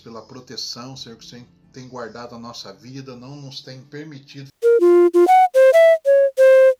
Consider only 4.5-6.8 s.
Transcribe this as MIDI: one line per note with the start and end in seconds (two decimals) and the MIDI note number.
4.63 4.80 70
4.80 5.07 65
5.14 5.27 65
5.28 5.45 78
5.55 5.70 72
5.73 5.93 76
6.06 6.26 73
6.38 6.69 72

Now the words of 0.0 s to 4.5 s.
pela proteção, Senhor, que o Senhor tem guardado a nossa vida, não nos tem permitido